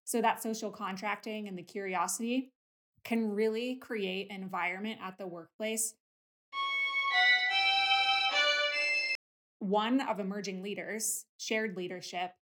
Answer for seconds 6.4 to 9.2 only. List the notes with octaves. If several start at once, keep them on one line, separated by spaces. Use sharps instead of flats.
C#6
F#5 B6
G5 E6
D5 F#6
C7 E7